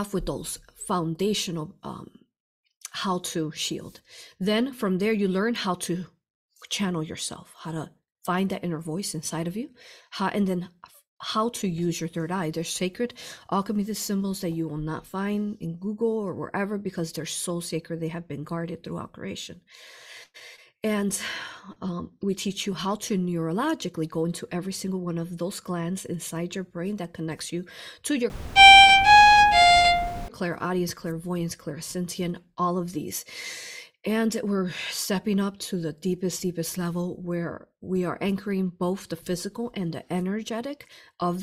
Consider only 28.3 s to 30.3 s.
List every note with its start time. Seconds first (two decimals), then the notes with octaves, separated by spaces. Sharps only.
28.57 G5
29.05 G#5
29.53 F5